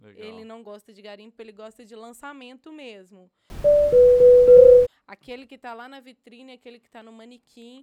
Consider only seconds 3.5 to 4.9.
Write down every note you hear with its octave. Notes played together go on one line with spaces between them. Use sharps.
D5
B4
B4
B4
C5
B4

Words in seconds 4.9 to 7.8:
Aquele que tá lá na vitrine, aquele que tá no manequim.